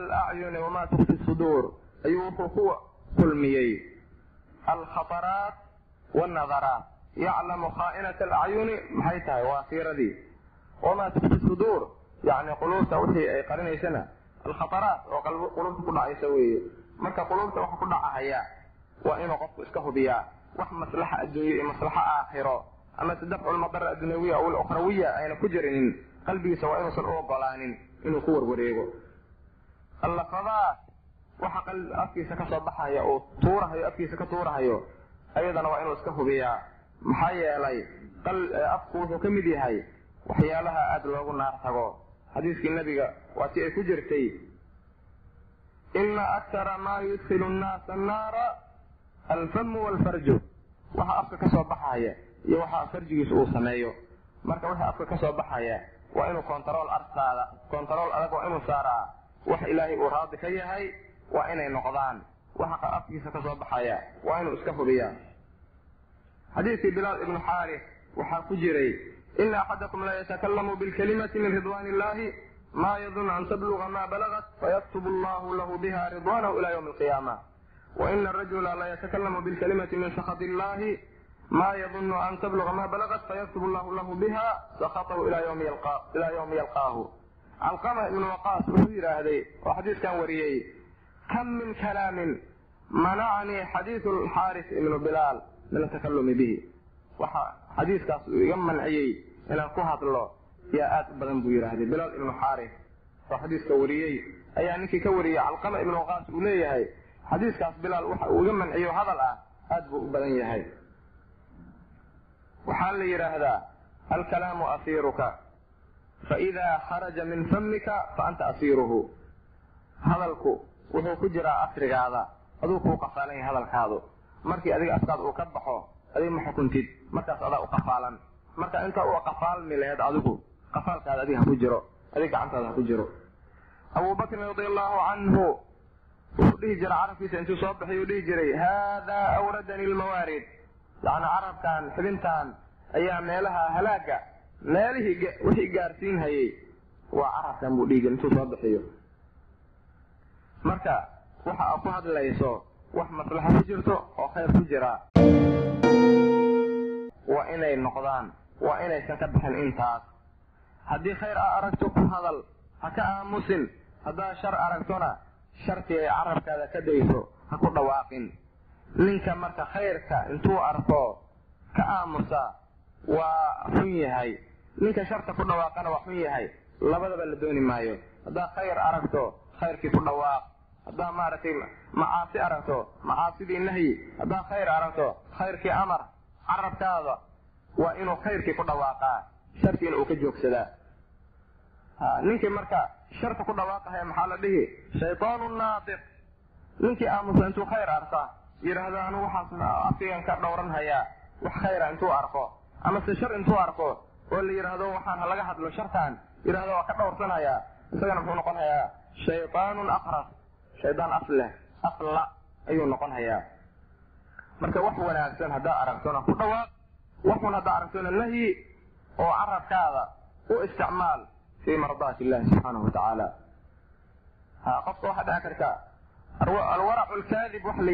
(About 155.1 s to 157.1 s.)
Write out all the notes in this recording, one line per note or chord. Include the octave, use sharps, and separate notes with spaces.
E2 G2 F3 A#3 D4
C#3
B3 A#4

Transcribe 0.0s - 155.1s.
alacyuni wamaa tukfi suduur ayuu wuxuu ku kulmiyey alkhataraat wannadaraat yaclamu khaa'inata alacyuni maxay tahay waa siiradii wamaa tukfi suduur yacni quluubta wixii ay qarinaysana alkhataraat oo quluubta ku dhacaysa weeye marka quluubta waxa ku dhacahaya waa inuu qofku iska hubiyaa wax maslaxa adduunye iyo maslaxa aakhiro ama tadafcu lmadara adunyawiya aw alukhrawiya ayna ku jirinin qalbigiisa waa inuusan u ogolaanin inuu ku warwareego allafadaat waxa afkiisa ka soo baxaya uu tuurahayo afkiisa ka tuurahayo ayadana waa inuu iska hubiyaa maxaa yeelay afku wuxuu ka mid yahay waxyaalaha aada loogu naar tago. Xadiiskii nabiga waa si ay ku jirtay ina aktara maa yudkilu nnaasa annaara alfamu walfarju. Waxa afka ka soo baxaya iyo waxa farjigiisa uu sameeyo. Marka wixii afka ka soo baxaya waa inuu kontarool arsaada kontarool adag waa inuu saaraa. Wax ilaahay uu raadi ka yahay waa inay noqdaan. Waxa afkiisa ka soo baxaya waa inuu iska hubiyaa xadiidkii bilaal ibnu xaaris waxaa ku jiray ina axadakum la yatakalamu bilkalimati min ridwaan illahi ma yadun an tabluga ma balagat fayaktubu allahu lahu biha ridwanahu ila ywmi alqiyaama waina arajula la yatakalamu bilkalimati min sakhat illahi ma yadunu an tabluga ma balagat fayaktub llahu lahu biha sakatahu ila ywmi yalqaahu. Calqama ibnu waqaas wuxuu yidhaahday oo xadiiskan wariyey kam min kalaamin manacanii xadiidu xaaris ibnu bilaal min atakalumi bihi. Waxa xadiiskaas uu iga manciyey inaan ku hadlo yaa aad u badan buu yidhaahday. Bilaal ibnu xaaris oo xadiiska wariyey ayaa ninkii ka wariyey calqama ibnu waqaas uu leeyahay xadiiskaas bilaal waxa uu iga manciyo hadal ah aad buu u badan yahay. Waxaa la yidhaahdaa alkalaamu asiiruka faidaa kharaja min famika fa anta asiiruhu. Hadalku wuxuu ku jiraa asrigaada aduu kuu qafaalan yahay hadalkaadu markii adiga afkaad uu ka baxo adiga ma xukuntid. Markaas adaa u qafaalan. Marka inta uu qafaalmi laheed adigu qafaalkaada adiga ha ku jiro. Adiga gacantaada ha ku jiro. Abu bakrin radia allahu canhu wuxuu dhihi jiray carabkiisa intuu soo baxay uu dhihi jiray haadaa awradani lmawaarid yacni carabkan xibintan ayaa meelaha halaaga meelihii wixii gaarsiin hayay. Waa carabkan buu dhihi jiray intuu soo bixiyo marka waxa aad ku hadlayso wax maslaxo ku jirto oo khayr ku jira